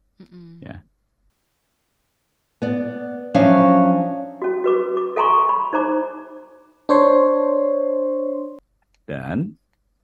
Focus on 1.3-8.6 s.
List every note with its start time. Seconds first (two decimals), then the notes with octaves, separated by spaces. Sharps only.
2.62 B3 D5
3.34 F3 F#3 C#4 D4 E5 F5
4.42 C#4 F#4
4.64 F#4 B4 D6
4.97 D6
5.16 A4 F5 G#5 A#5 C6 C#6
5.49 B5
5.73 D#4 C5 A#5 D6
6.89 D4 C5 C#5 C6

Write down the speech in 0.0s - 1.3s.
mm-hmm. ya